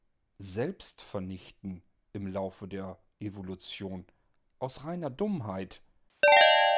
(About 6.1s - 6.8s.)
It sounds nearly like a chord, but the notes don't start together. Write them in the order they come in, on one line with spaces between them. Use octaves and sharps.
D5 A5 G5 F5 D#5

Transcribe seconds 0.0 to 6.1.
selbst vernichten im Laufe der Evolution, aus reiner Dummheit,